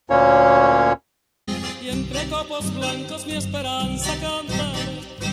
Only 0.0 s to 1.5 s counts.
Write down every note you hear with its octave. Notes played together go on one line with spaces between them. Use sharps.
D2 A#2 A#3 C#4 C#5